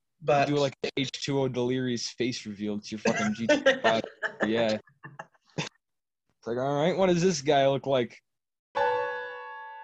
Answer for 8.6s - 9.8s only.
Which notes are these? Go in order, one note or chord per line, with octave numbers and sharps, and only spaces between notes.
B4 C#5 A5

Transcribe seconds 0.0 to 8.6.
But Do like the H2O delirious face reveal. It's your fucking GTA. yeah. It's like, all right, what does this guy look like?